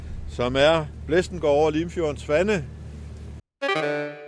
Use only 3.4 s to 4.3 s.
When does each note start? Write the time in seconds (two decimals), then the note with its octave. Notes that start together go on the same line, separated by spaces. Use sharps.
3.62 C#4
3.69 G4
3.75 D#3
3.82 D3